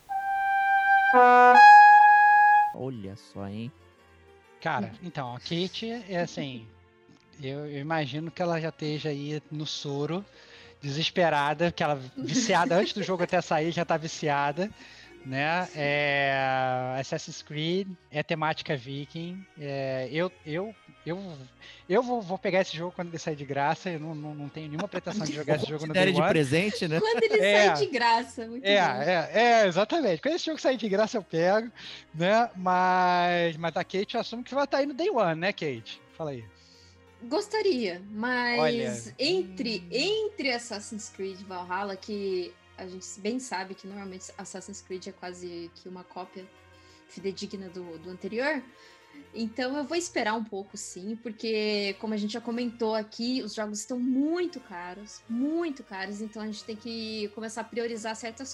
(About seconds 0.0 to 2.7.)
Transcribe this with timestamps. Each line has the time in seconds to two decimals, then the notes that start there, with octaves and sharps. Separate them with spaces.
0.11 G5
1.13 B3
1.54 G#5
2.00 G#5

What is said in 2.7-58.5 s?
Olha só, hein? Cara, então, a Kate é assim. Eu, eu imagino que ela já esteja aí no soro, desesperada, que ela viciada antes do jogo até sair, já tá viciada né? É, Assassin's Creed é temática viking. É, eu, eu, eu, eu vou, vou, pegar esse jogo quando ele sair de graça. Eu não, não, não tenho nenhuma pretensão de jogar esse jogo no Day de One. presente, né? Quando ele é, sai de graça, muito é, é, é, exatamente. Quando esse jogo sair de graça eu pego, né? Mas, mas a Kate assume que vai estar aí no Day One, né, Kate? Fala aí. Gostaria, mas Olha, entre, entre Assassin's Creed Valhalla, que a gente bem sabe que normalmente Assassin's Creed é quase que uma cópia fidedigna do, do anterior. Então eu vou esperar um pouco sim, porque como a gente já comentou aqui, os jogos estão muito caros, muito caros, então a gente tem que começar a priorizar certas